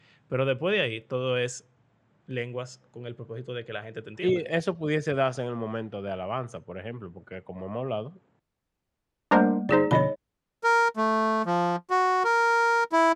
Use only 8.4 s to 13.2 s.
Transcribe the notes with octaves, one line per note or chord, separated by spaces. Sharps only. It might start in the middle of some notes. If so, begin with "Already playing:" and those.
G3 A3 A#3 D4 A#4 C5
G1 D#4 G#4 C5 D5
F2 B2 D3 C#5 D#5 B5
A#4
A3
F3
F#4
A#4
E4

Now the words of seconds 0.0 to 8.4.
Pero después de ahí, todo es lenguas con el propósito de que la gente te Y entienda. eso pudiese darse en el momento de alabanza, por ejemplo, porque como hemos hablado,